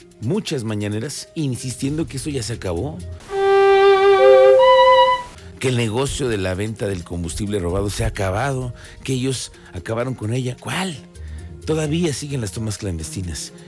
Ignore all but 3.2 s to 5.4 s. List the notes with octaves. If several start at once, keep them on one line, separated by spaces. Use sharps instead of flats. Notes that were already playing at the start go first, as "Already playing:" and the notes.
G4
C5
B5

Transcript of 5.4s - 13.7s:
que el negocio de la venta del combustible robado se ha acabado, que ellos acabaron con ella. ¿Cuál? Todavía siguen las tomas clandestinas.